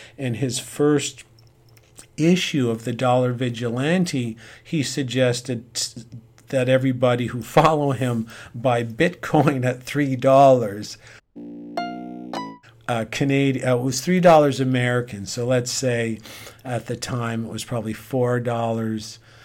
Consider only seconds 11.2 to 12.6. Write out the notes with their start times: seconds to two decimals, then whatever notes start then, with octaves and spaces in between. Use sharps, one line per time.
11.36 A#1
11.77 B1 F5
12.33 A1 D4 B5